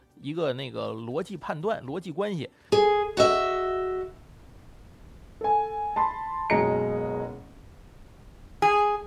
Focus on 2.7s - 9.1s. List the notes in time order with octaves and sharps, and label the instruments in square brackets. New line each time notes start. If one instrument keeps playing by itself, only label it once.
[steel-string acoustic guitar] G#4
F#4 D#5 E5
[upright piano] A4 G#5
A5 B5 C6
F#1 B2 G#3 A#5 C#7
[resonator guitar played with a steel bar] G#4